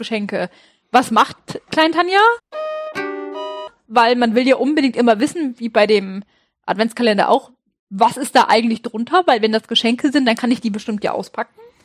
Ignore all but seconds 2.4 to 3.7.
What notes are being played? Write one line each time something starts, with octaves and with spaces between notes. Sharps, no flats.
D#5
D4 F#4 G4
D#5 B5